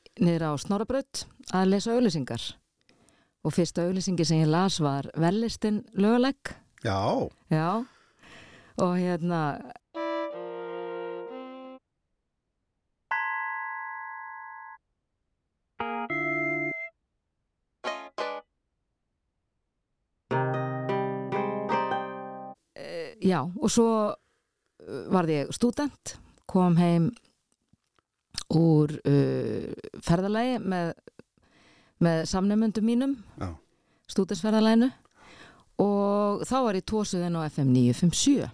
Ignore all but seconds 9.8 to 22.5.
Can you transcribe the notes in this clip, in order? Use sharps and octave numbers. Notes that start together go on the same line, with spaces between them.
E4 D5
F3 A#4
C4
A5 A#5 C6 F#6 G#6 B6
A#3 G#4 A#4
D3 E4 F4 E5 C7
A3 C#4 F4 A4 D#5
G#3 D4 B4 D5
C3 D#3
D#5
G3
G3 G#3 C5
D#4 G4 C5 D5
G5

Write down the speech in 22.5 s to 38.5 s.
e, já, og svo eh, varð ég student, kom heim úr uh, ferðalagi með, með samnefnundum mínum, já, studentsferðalaginu og þá var ég tósuðin á FM 957